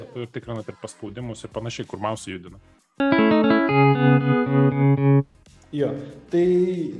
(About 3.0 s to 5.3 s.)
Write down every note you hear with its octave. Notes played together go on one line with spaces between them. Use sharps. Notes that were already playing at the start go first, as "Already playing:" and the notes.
Already playing: C#4
E4
A3
D#4
C#4
E4
C#3 G#4
B3
B3
C#3
C#3
C#3